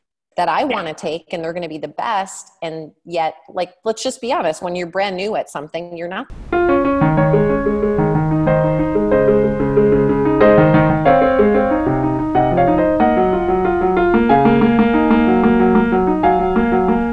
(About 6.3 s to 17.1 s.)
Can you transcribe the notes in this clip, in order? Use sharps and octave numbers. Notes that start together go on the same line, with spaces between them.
F4
C#4
C#4
D#3
D#3 C#5
G#3
C#4
G#3
G#3
D#3
D#3
D#4
D#3 C5 D#5
D#4
D#4
G#3
C#3 C5 D#5
G#3
G#3
C#3
G#3
C#3
C#3
D#4
G#3 C5 D#5
D#3
D#3
D#3
C4 C#5 F5
C4
G#3
C4
D#4
C3
D#4
D#4
C3 D#5 F#5
F3
C#5 F5
D#4
C5 D#5
D#4
A#3 D#5 F#5
F#3
F4
F#3
F4
F#3
F4
A#3
C#3 F5 G#5
A#3
A#3
A#3
D#4
A#3
F#3
A#3
F#3
A#3
F#3
D#4
F#3 F5 G#5
F#3
A#3
F#3
A#3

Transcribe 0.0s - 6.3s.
that I want to take and they're going to be the best. And yet, like, let's just be honest, when you're brand new at something, you're not